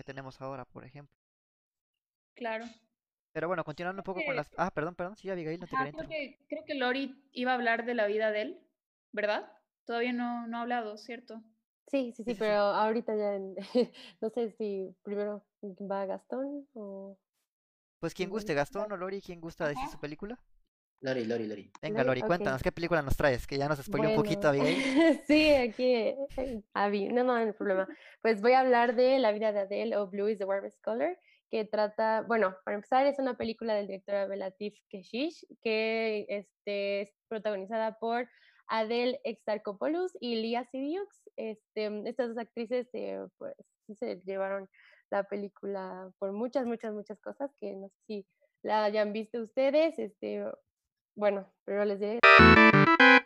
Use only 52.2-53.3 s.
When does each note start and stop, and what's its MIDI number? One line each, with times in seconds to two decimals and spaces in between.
52.23 52.38 67
52.23 52.38 70
52.23 52.38 74
52.23 52.38 76
52.23 52.38 87
52.39 52.54 40
52.39 52.54 57
52.39 52.54 66
52.39 52.54 88
52.56 52.70 57
52.56 52.70 64
52.56 52.70 74
52.73 52.84 50
52.73 52.84 55
52.87 52.95 64
53.00 53.17 60
53.00 53.17 71
53.00 53.17 79
53.00 53.17 80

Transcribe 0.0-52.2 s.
tenemos ahora, por ejemplo. Claro. Pero bueno, continuando un poco con las... Ah, perdón, perdón, sí, Abigail, no te Ajá, quería creo, que, creo que Lori iba a hablar de la vida de él, ¿verdad? Todavía no, no ha hablado, ¿cierto? Sí, sí, sí, pero ahorita ya en- no sé si primero va Gastón o Pues quien guste, Gastón o Lori, ¿quién gusta decir Ajá. su película? Lori, Lori, Lori. Venga, Lori, Lori, ok. cuéntanos, ¿qué película nos traes? Que ya nos spoiló un poquito, Bueno, Abigail. sí, aquí eh, Abby, no, no, no hay problema. Pues voy a hablar de La vida de Adele o Blue is the Warmest Color, que trata, bueno, para empezar es una película del director Abelatif Keshish, que este, es protagonizada por Adele Exarchopoulos y Lia Sidiux. Este, estas dos actrices eh, pues se llevaron la película por muchas, muchas, muchas cosas que no sé si la hayan visto ustedes, este, bueno, pero les diré